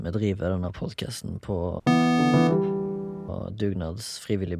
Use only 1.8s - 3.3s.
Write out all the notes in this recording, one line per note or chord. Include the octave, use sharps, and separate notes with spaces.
E3 B3
D3
E3
G3